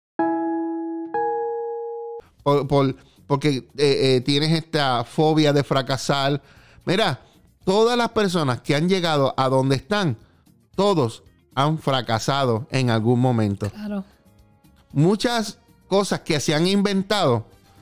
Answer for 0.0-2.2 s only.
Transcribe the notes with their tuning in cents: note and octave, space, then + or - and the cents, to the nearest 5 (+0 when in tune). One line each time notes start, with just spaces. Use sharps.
E4 +0 G#5 +10
A#4 +0 G#5 +0